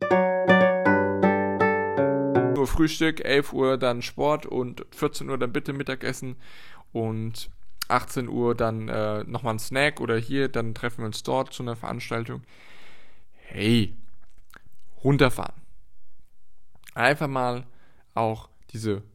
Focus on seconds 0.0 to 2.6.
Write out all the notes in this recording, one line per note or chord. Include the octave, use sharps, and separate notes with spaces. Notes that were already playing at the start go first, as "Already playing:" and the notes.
D5
F#3 C#5
F#3 D5
C#5
G2 B4
G3 A4
G3 A4
C#3
B2